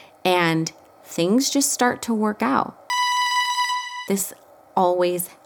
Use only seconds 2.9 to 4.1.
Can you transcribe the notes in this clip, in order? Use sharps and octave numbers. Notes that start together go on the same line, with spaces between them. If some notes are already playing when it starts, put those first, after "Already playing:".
Already playing: B5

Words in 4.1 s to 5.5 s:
This always